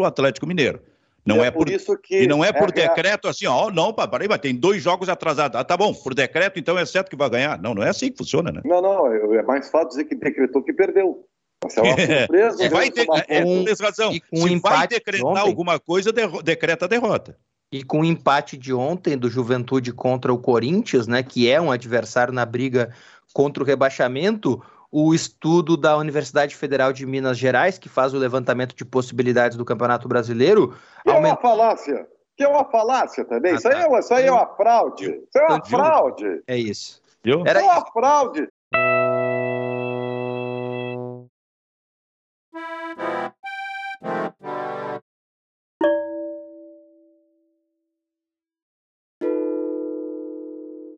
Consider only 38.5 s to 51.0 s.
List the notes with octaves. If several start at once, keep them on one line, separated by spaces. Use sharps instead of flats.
B2 E5
E4
B2 F3 G#3 B3 C4 E4
G5
C3 D#3 F3 G#3 A3 C4
B2 D3 G3
E4 D5
D#4 F4 A4 B4